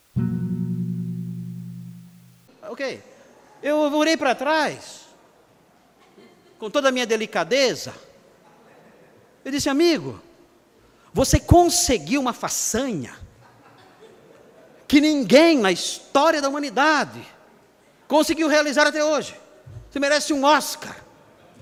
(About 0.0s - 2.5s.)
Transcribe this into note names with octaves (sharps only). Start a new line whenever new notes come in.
B2 F3 F#3 A#3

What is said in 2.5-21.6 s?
Ok. Eu orei para trás. Com toda a minha delicadeza. Eu disse, amigo, você conseguiu uma façanha que ninguém na história da humanidade conseguiu realizar até hoje. Você merece um Oscar.